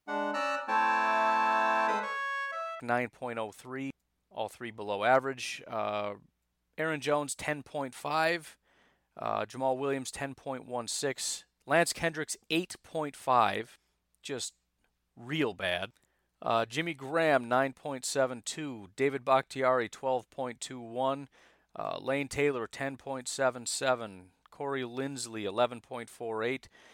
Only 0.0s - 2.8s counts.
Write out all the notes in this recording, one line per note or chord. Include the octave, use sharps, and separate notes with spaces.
G#3 D4 F#5
C#4 D5 A#5 E6 F#6
A3 C4 E4 C#5 G5 A5
G#3 A4 B4 C5 B5 D#6
C#5 C#6
E5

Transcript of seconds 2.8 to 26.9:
9.03. All three below average. Uh, Aaron Jones, 10.5. Uh, Jamaal Williams, 10.16. Lance Kendricks, 8.5. Just real bad. Uh, Jimmy Graham, 9.72. David Bakhtiari, 12.21. Uh, Lane Taylor, 10.77. Corey Linsley, 11.48.